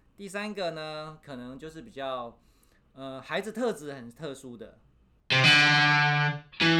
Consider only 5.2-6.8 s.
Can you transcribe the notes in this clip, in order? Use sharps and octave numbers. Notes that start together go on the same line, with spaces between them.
C3
D3
E3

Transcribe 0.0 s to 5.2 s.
第三个呢，可能就是比较呃孩子特质很特殊的。